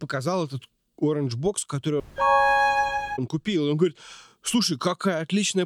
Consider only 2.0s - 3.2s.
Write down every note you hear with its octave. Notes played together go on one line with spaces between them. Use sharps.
C#5 G#5 A#5 C#6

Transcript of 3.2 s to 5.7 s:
он купил. И он говорит, слушай, какая отличная